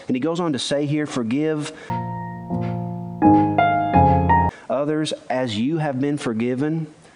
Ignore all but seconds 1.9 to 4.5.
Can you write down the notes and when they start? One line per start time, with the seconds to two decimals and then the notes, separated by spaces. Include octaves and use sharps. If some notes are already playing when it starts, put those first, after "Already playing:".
Already playing: A#2 F3 A#5
2.50 A#2 F3
3.22 G#2 D#3 G#5
3.58 F5
3.93 F2 C#3 F3 G#5
4.29 A#5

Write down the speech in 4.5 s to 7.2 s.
others as you have been forgiven.